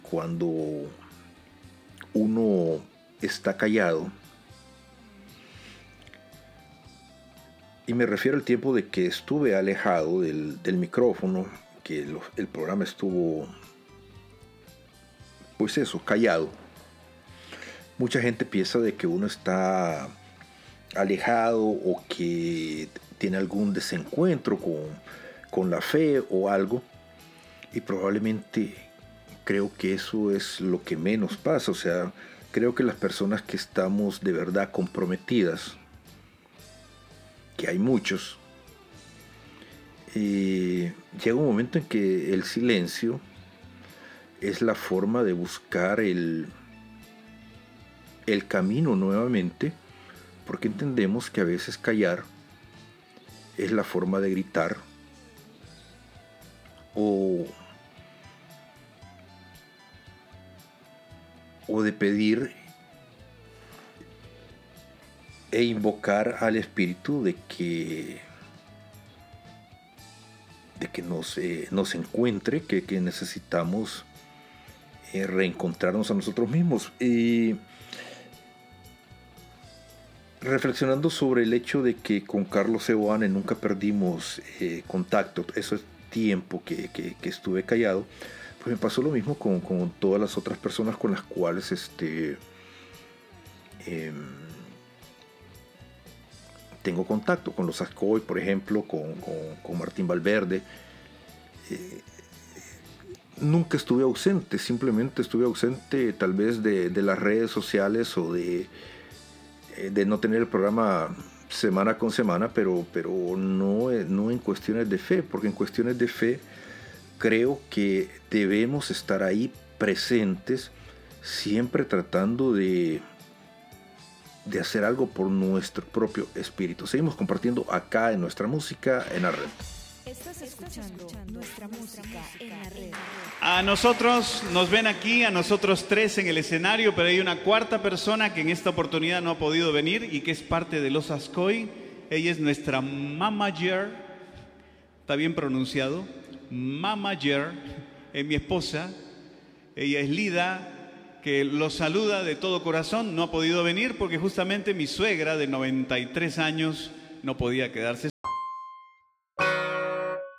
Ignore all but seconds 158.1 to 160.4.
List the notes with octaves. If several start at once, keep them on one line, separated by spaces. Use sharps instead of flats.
C6
D#3 F#3 B4 C#5 C#6 F#6 D#7